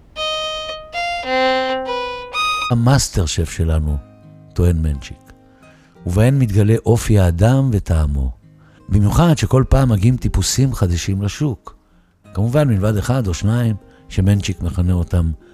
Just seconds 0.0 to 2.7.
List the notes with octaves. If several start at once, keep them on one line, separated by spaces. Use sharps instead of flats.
D#5
F5
C4
B4
D#6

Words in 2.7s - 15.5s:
המאסטר שף שלנו, טוען מנצ'יק, ובהן מתגלה אופי האדם וטעמו. במיוחד שכל פעם מגיעים טיפוסים חדשים לשוק. כמובן מלבד אחד או שניים שמנצ'יק מכנה אותם